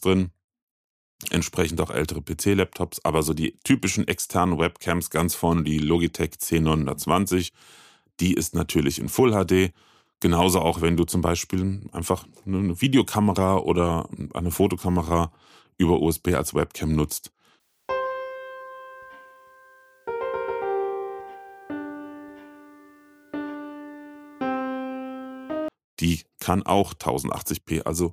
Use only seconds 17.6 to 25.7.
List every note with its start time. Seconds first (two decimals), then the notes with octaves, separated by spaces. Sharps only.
17.89 C5
20.07 A#4
20.21 C5
20.34 A#4
20.48 A#4
20.62 G4
21.70 D4
23.34 D4
24.41 C4
25.50 D#4